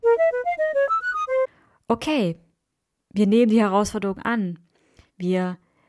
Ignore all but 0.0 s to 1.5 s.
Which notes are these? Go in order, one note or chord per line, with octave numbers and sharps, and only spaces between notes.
A#4
E5
B4
F5
D#5
C#5
E6
F#6
D#6
C5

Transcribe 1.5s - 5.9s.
Okay, wir nehmen die Herausforderung an. Wir,